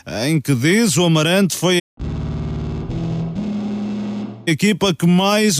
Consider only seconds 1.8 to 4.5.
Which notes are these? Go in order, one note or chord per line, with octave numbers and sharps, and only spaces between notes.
A1 D2
A1 B2 E3
A#2 G3 G#3 B3